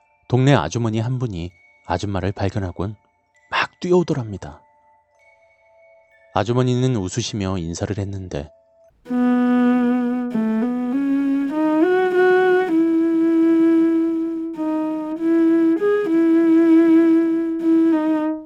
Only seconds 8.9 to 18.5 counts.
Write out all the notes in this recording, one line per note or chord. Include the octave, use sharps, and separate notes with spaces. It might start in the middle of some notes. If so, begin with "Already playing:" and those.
B3
A3
B3
C#4
D#4
F#4
F#4
E4
D#4
E4
G#4
E4
E4
D#4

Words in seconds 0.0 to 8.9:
동네 아주머니 한 분이 아줌마를 발견하곤 막 뛰어오더랍니다. 아주머니는 웃으시며 인사를 했는데